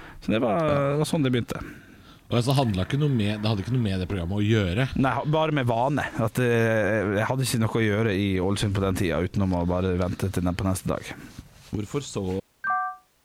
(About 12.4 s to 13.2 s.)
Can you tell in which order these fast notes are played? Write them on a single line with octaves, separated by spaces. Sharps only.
G6 D6 F#5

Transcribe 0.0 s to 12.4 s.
Så det var, det var sånn det begynte. Og altså, handlet ikke noe med, Det hadde ikke noe med det programmet å gjøre. Nei, bare med vane. At eh, jeg hadde ikke noe å gjøre i Ålesund på den tida, utenom å bare vente til den på neste dag. Hvorfor så